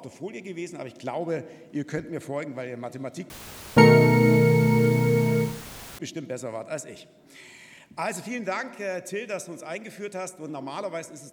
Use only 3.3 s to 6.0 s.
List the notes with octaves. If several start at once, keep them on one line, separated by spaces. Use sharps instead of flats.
B2 D#3 A3 A#4 C#7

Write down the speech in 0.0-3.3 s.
der Folie gewesen, aber ich glaube, ihr könnt mir folgen, weil ihr Mathematik